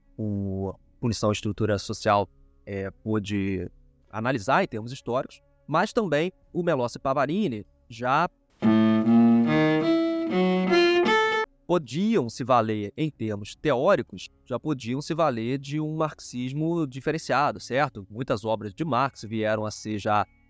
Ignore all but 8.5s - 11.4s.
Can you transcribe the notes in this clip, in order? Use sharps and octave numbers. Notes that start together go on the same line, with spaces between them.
A2
A#2
D#3
E4
F#3
F4
A4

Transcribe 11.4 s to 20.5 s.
podiam se valer, em termos teóricos, já podiam se valer de um marxismo diferenciado, certo? Muitas obras de Marx vieram a ser já